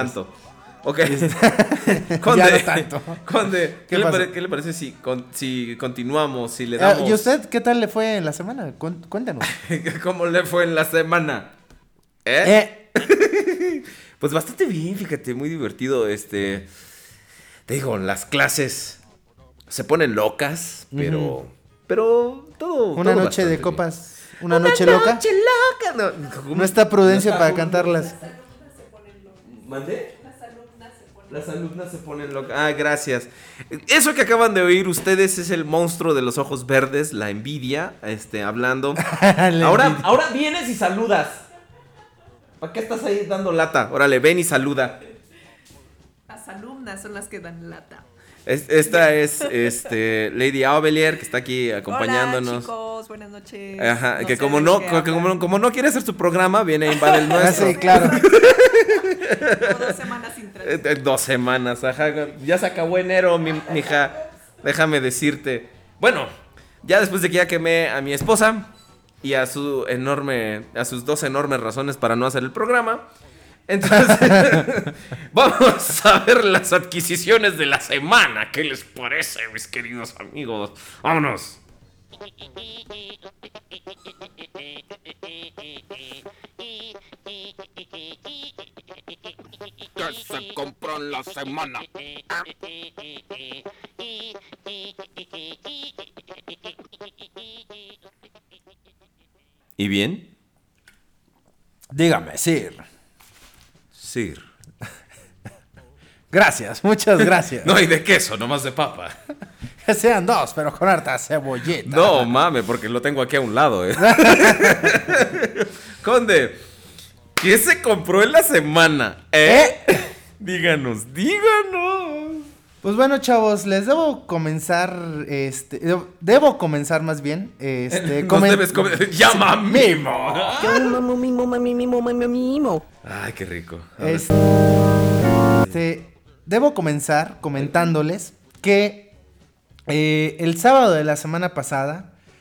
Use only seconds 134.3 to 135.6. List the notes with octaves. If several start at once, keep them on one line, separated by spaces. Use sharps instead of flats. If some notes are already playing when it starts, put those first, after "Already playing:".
Already playing: G#2 D#3 G3
A2 F#3 A#3 C#4 F4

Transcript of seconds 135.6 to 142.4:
Este, debo comenzar comentándoles que eh, el sábado de la semana pasada,